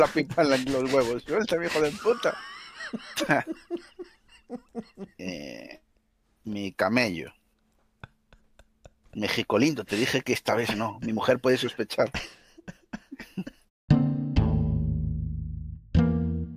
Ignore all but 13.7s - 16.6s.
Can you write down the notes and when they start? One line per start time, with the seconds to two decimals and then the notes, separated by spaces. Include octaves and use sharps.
13.90 D3 A#3 C4
14.36 G#1 D#2 A2
15.94 E2 E3 A#3